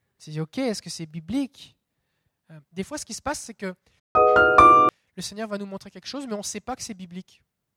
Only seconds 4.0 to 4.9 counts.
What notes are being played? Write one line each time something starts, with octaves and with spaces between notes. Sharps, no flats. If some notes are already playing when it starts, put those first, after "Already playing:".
G#4 B4 D#5 F#5 D#6
F6
D6